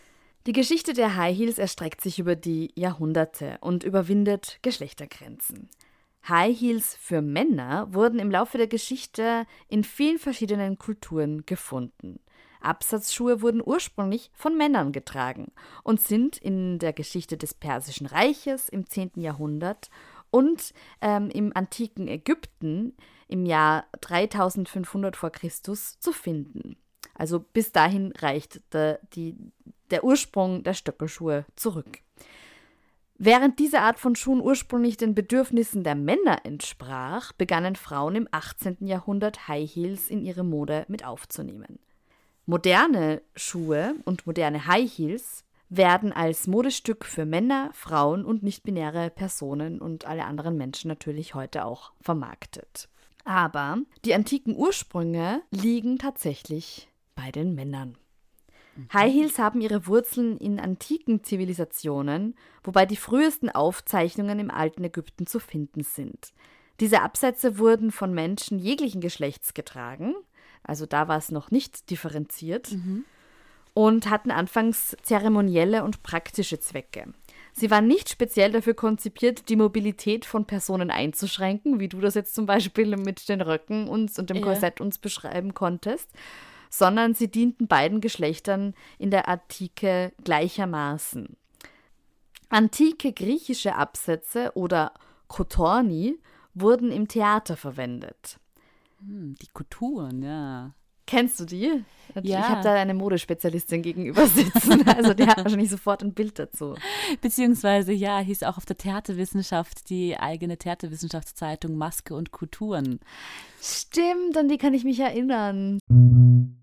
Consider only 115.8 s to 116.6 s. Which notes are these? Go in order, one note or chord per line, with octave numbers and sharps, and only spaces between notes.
B2
B2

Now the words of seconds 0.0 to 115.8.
Die Geschichte der High Heels erstreckt sich über die Jahrhunderte und überwindet Geschlechtergrenzen. High Heels für Männer wurden im Laufe der Geschichte in vielen verschiedenen Kulturen gefunden. Absatzschuhe wurden ursprünglich von Männern getragen und sind in der Geschichte des Persischen Reiches im 10. Jahrhundert und ähm, im antiken Ägypten im Jahr 3500 vor Christus zu finden. Also bis dahin reicht der, die, der Ursprung der Stöckelschuhe zurück. Während diese Art von Schuhen ursprünglich den Bedürfnissen der Männer entsprach, begannen Frauen im 18. Jahrhundert High Heels in ihre Mode mit aufzunehmen. Moderne Schuhe und moderne High Heels werden als Modestück für Männer, Frauen und nicht-binäre Personen und alle anderen Menschen natürlich heute auch vermarktet. Aber die antiken Ursprünge liegen tatsächlich bei den Männern. High Heels haben ihre Wurzeln in antiken Zivilisationen, wobei die frühesten Aufzeichnungen im alten Ägypten zu finden sind. Diese Absätze wurden von Menschen jeglichen Geschlechts getragen, also da war es noch nicht differenziert, mhm. Und hatten anfangs zeremonielle und praktische Zwecke. Sie waren nicht speziell dafür konzipiert, die Mobilität von Personen einzuschränken, wie du das jetzt zum Beispiel mit den Röcken uns und dem ja. Korsett uns beschreiben konntest, sondern sie dienten beiden Geschlechtern in der Antike gleichermaßen. Antike griechische Absätze oder Kotorni wurden im Theater verwendet. Hm, die Kulturen, ja. Kennst du die? Ja. Ich habe da eine Modespezialistin gegenüber sitzen. Also die hat wahrscheinlich sofort ein Bild dazu. Beziehungsweise, ja, hieß auch auf der Theaterwissenschaft die eigene Theaterwissenschaftszeitung Maske und Kulturen. Stimmt, an die kann ich mich erinnern.